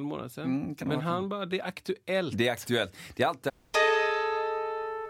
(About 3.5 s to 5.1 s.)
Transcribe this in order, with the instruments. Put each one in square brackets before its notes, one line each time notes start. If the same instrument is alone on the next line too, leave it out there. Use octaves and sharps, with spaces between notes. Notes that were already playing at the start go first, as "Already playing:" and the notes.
[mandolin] G#4 A4 D#5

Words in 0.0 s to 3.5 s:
månad sedan. Mm, Men han bara, det är aktuellt. Det är aktuellt. Det är alltid